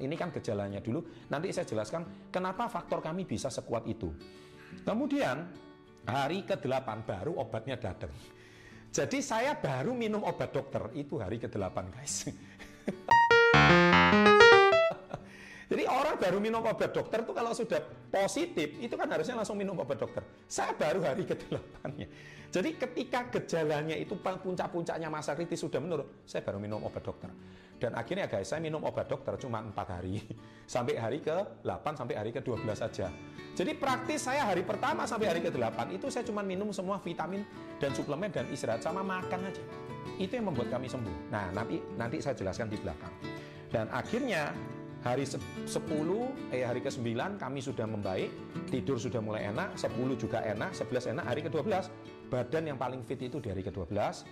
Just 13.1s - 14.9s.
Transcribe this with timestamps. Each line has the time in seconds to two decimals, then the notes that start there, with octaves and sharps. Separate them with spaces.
13.11 A#5
13.31 A#4
13.54 D2
13.69 F3
13.92 F2
14.12 G#3
14.26 G#4
14.40 A#4
14.52 G4
14.72 E5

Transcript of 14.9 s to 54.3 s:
Jadi orang baru minum obat dokter itu kalau sudah positif itu kan harusnya langsung minum obat dokter. Saya baru hari ke-8-nya. Jadi ketika gejalanya itu puncak-puncaknya masa kritis sudah menurun, saya baru minum obat dokter. Dan akhirnya guys, saya minum obat dokter cuma 4 hari. Sampai hari ke-8 sampai hari ke-12 saja. Jadi praktis saya hari pertama sampai hari ke-8 itu saya cuma minum semua vitamin dan suplemen dan istirahat sama makan aja. Itu yang membuat kami sembuh. Nah, nanti nanti saya jelaskan di belakang. Dan akhirnya hari 10 eh hari ke-9 kami sudah membaik, tidur sudah mulai enak, 10 juga enak, 11 enak, hari ke-12 badan yang paling fit itu di hari ke-12.